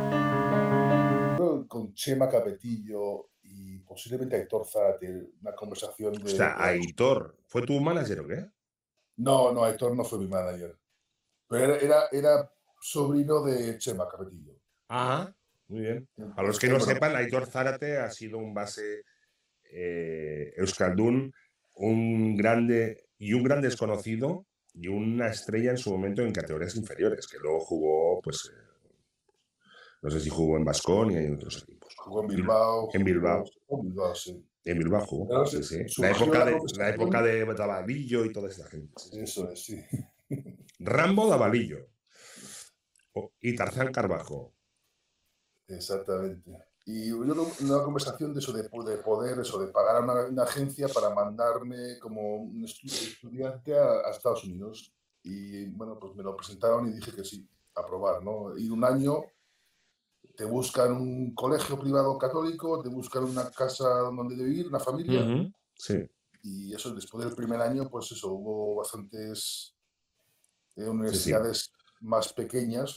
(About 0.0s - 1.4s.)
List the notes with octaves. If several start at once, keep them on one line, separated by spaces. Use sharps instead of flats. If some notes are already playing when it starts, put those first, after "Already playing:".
Already playing: C#3 G#3
D4
C#3
G#3
C#3
D4
C#3